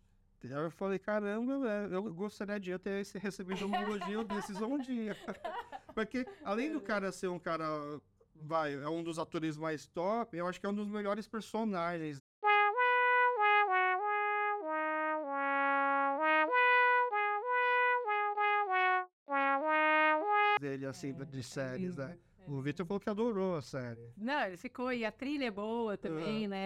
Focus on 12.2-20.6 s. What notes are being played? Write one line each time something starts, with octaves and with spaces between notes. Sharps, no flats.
G#4
B4
G#4
F#4
G#4
D#4
C#4
D#4
B4
G#4
B4
G#4
G#4
F#4
C#4
D#4
G#4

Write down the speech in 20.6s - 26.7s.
dele, assim, é, de séries, é né? O Victor falou que adorou a série. Não, ele ficou, e a trilha é boa também, né?